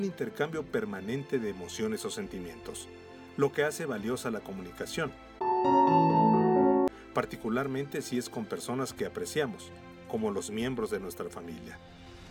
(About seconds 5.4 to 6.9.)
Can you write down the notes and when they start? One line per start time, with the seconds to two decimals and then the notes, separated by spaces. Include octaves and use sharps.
5.41 F#4 A5
5.64 C#4 A#5
5.87 E3 A5
6.10 A3 A5
6.33 F#4
6.56 C#4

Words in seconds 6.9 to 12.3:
particularmente si es con personas que apreciamos, como los miembros de nuestra familia.